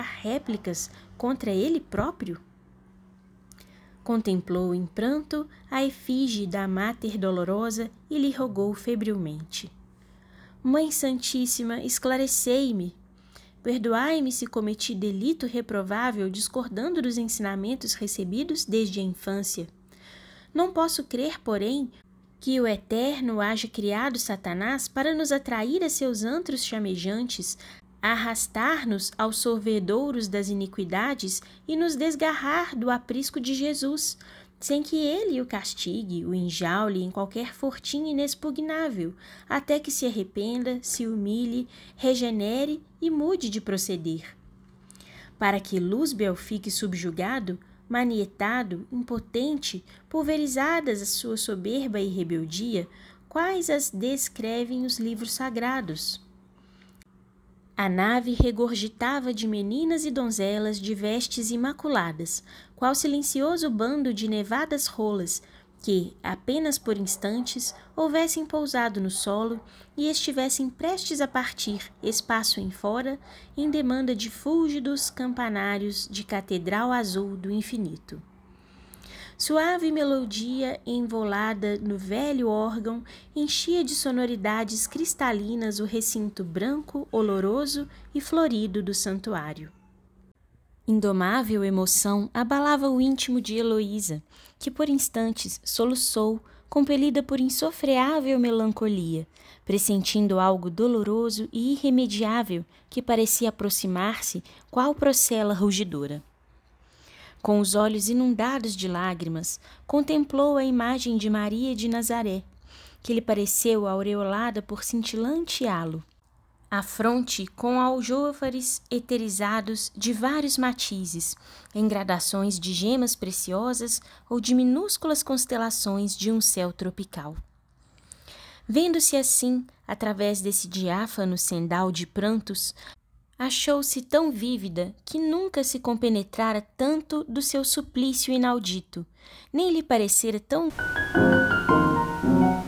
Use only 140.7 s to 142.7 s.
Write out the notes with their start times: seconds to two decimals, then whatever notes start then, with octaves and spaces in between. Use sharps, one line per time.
140.79 F#6
140.96 G#6
141.14 G#2 F3 C4 F4 F#6
141.32 F#6
141.51 F6
141.69 F2 D#3 A#3 D#4 C6
141.96 A#5
142.23 F2 C3 F#3
142.41 F#5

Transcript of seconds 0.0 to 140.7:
réplicas contra ele próprio? Contemplou em pranto a efígie da Mater Dolorosa e lhe rogou febrilmente: Mãe Santíssima, esclarecei-me, Perdoai-me se cometi delito reprovável discordando dos ensinamentos recebidos desde a infância. Não posso crer, porém, que o Eterno haja criado Satanás para nos atrair a seus antros chamejantes, arrastar-nos aos sorvedouros das iniquidades e nos desgarrar do aprisco de Jesus, sem que ele o castigue, o enjaule em qualquer fortim inexpugnável, até que se arrependa, se humilhe, regenere e mude de proceder. Para que Luzbel fique subjugado, manietado, impotente, pulverizadas a sua soberba e rebeldia, quais as descrevem os livros sagrados? A nave regurgitava de meninas e donzelas de vestes imaculadas, qual silencioso bando de nevadas rolas que, apenas por instantes, houvessem pousado no solo e estivessem prestes a partir, espaço em fora, em demanda de fúlgidos campanários de catedral azul do infinito. Suave melodia envolada no velho órgão enchia de sonoridades cristalinas o recinto branco, oloroso e florido do santuário. Indomável emoção abalava o íntimo de Heloísa, que por instantes soluçou, compelida por insofreável melancolia, pressentindo algo doloroso e irremediável que parecia aproximar-se, qual procela rugidora. Com os olhos inundados de lágrimas, contemplou a imagem de Maria de Nazaré, que lhe pareceu aureolada por cintilante halo. A fronte com aljôfares eterizados de vários matizes, em gradações de gemas preciosas ou de minúsculas constelações de um céu tropical. Vendo-se assim, através desse diáfano sendal de prantos, achou-se tão vívida que nunca se compenetrara tanto do seu suplício inaudito, nem lhe parecera tão